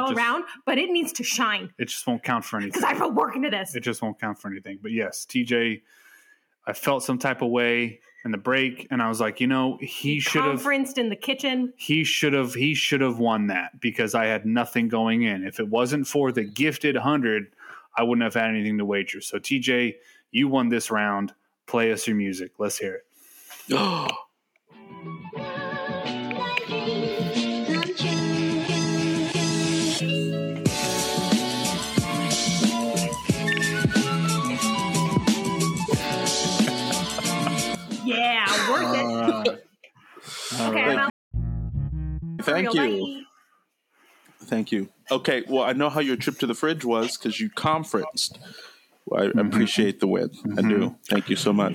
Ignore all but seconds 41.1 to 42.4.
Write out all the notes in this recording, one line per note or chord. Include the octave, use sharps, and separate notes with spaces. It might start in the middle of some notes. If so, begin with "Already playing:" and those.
A#1 A#2 E3
F1 C#2 G#2 C#3
C2 D#3
E3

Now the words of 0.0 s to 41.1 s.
all just- around, but it needs to shine It just won't count for anything. because I put work into this. It just won't count for anything. But yes, TJ, I felt some type of way in the break, and I was like, you know, he should have. Conferenced in the kitchen. He should have. He should have won that because I had nothing going in. If it wasn't for the gifted hundred, I wouldn't have had anything to wager. So TJ, you won this round. Play us your music. Let's hear it. Yeah, worth it. All right.